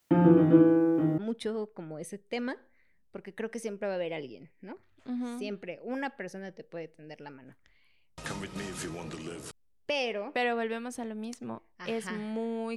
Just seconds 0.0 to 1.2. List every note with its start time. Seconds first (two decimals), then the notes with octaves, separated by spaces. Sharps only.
0.11 F3
0.24 E3
0.37 D#3
0.50 E3
0.98 D#3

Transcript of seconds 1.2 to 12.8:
mucho como ese tema, porque creo que siempre va a haber alguien, ¿no? Siempre una persona te puede tender la mano. Come with me if you want to live. Pero, Pero volvemos a lo mismo. Es muy